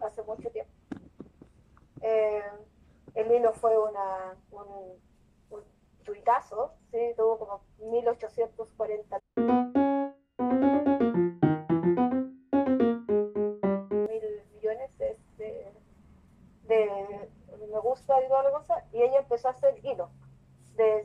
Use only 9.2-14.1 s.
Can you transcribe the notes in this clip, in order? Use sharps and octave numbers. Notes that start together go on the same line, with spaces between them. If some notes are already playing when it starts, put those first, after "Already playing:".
A#3
B3
C#4
B3
C4
C#4
D4
C#4
A#3
F3
D#3
E3
F3
B3
C4
C#4
C4
A#3
G#3
G#3
G3
G#3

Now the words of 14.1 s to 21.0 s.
mil millones de, de, de me gusta y toda la cosa, y ella empezó a hacer hilo de